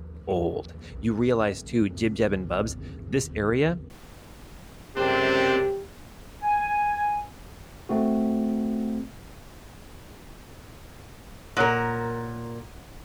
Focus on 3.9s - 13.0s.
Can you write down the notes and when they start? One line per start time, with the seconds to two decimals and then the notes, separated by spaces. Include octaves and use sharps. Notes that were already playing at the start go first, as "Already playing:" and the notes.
4.97 C#2 F#2 C3 C4 D4 G4
6.43 G#5
7.89 A3 C4 F#4
11.57 A#2 A#4 C#5 F#5 F#6